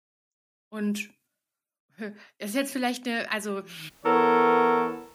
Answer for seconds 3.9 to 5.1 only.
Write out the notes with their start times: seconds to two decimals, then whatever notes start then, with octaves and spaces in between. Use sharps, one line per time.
4.05 E3 B3 A4 A#4 C#5